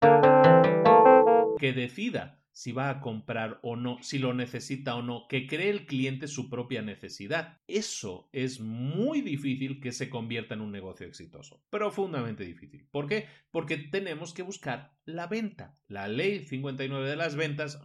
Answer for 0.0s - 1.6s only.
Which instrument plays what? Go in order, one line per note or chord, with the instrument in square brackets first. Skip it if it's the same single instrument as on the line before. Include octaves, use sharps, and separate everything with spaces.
[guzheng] D3 [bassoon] A#3
[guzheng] D3 [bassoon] C4
[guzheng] E3
G3
[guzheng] A3 [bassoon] A#3
[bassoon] C4
A#3